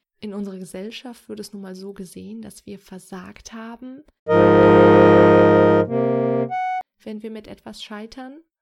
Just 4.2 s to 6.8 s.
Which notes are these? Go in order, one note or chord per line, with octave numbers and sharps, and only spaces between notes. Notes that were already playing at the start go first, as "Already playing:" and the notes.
G#2 F3 A#4 D#5
C3 A#3
F#5